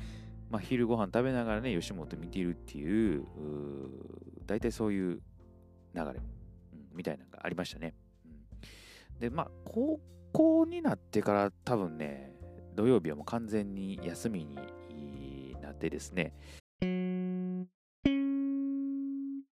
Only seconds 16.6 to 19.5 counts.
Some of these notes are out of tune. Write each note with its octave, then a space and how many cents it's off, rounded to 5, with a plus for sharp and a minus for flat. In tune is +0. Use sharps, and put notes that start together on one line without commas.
F#3 -20
C#4 -15